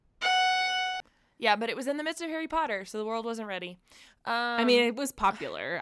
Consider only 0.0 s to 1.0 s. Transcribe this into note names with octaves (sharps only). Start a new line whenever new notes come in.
F#5